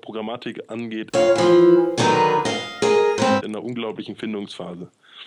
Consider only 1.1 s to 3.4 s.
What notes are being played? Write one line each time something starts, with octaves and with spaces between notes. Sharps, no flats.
F2 C#5 F5
E3 F3
D3 D#3 F#3 D#4 A#4 B4
D#5 F5
G#4 A#4 D#5
G#2 B3 C4